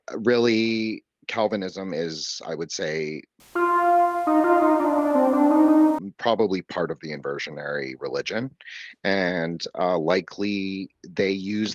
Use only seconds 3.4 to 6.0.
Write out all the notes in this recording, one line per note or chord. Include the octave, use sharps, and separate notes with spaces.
F4
D#4
F4
D#4
D4
D4
C4
D4
D#4
D#4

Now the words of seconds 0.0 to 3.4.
really Calvinism is, I would say,